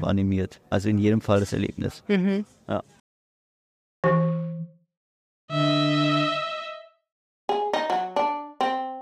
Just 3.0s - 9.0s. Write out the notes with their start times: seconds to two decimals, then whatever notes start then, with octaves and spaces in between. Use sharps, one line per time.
4.04 E3
5.51 D3 D#5 E5
7.49 G#4
7.73 D#4
7.90 F#3
8.16 D4
8.61 C4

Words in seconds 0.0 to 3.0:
animiert. Also in jedem Fall das Erlebnis. Mhm. Ja.